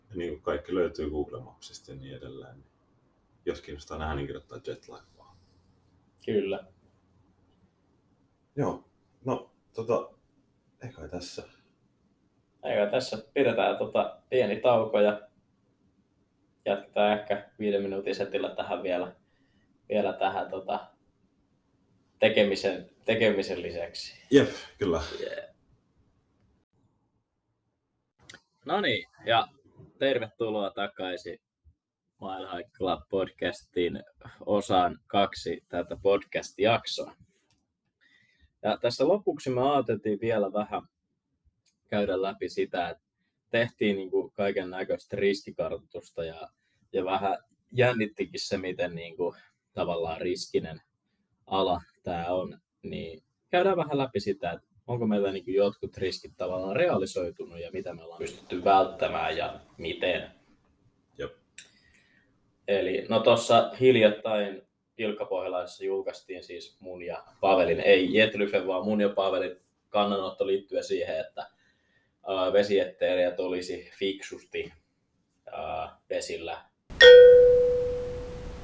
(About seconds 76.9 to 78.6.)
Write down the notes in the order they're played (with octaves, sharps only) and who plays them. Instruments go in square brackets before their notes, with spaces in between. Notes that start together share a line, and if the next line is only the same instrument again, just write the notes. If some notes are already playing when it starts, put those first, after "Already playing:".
[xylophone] B4 C5 A#6